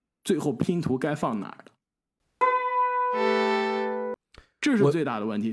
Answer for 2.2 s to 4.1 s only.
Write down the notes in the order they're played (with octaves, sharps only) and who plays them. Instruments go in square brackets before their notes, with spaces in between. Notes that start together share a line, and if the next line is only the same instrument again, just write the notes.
[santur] B4
[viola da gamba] A3 G4 A4